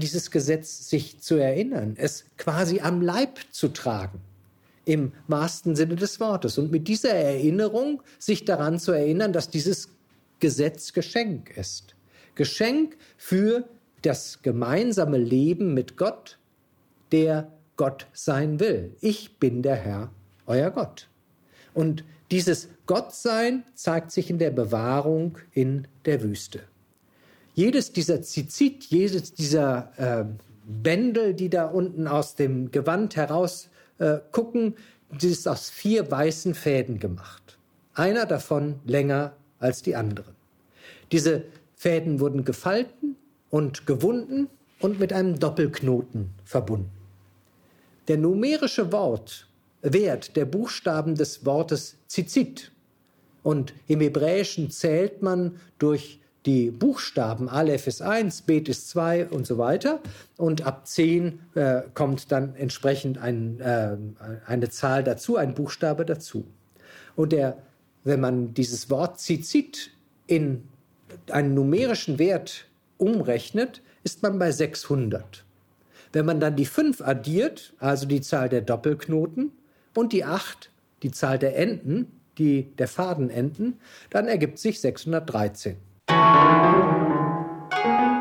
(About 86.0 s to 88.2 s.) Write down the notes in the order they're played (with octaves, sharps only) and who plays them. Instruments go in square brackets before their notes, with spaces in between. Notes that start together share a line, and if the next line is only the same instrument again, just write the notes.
[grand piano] E3 [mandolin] A3 C#4 F#4 B4
[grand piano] E3
D3
D#3
E3
F3
G3
F#3
D#3
E3
D#3
D3
E3
[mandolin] G#4 C#5 F#5
[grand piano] A#3
B3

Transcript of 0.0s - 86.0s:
dieses Gesetz sich zu erinnern, es quasi am Leib zu tragen, im wahrsten Sinne des Wortes. Und mit dieser Erinnerung sich daran zu erinnern, dass dieses Gesetz Geschenk ist. Geschenk für das gemeinsame Leben mit Gott, der Gott sein will. Ich bin der Herr, euer Gott. Und dieses Gottsein zeigt sich in der Bewahrung in der Wüste. Jedes dieser Zizit, jedes dieser äh, Bändel, die da unten aus dem Gewand heraus äh, gucken, ist aus vier weißen Fäden gemacht. Einer davon länger als die anderen. Diese Fäden wurden gefalten und gewunden und mit einem Doppelknoten verbunden. Der numerische Wort, Wert der Buchstaben des Wortes Zizit und im Hebräischen zählt man durch die Buchstaben Aleph ist 1, Bet ist 2 und so weiter. Und ab 10 äh, kommt dann entsprechend ein, äh, eine Zahl dazu, ein Buchstabe dazu. Und der, wenn man dieses Wort Zizit in einen numerischen Wert umrechnet, ist man bei 600. Wenn man dann die 5 addiert, also die Zahl der Doppelknoten, und die 8, die Zahl der Enden, die der Fadenenden, dann ergibt sich 613